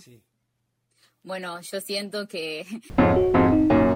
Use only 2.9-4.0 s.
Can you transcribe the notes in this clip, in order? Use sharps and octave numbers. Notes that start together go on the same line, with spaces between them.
F2 G#2 C#5
F#4
F2 G#2 C4
D#4
F#2 A#2 C#5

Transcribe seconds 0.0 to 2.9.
Sí. Bueno, yo siento que,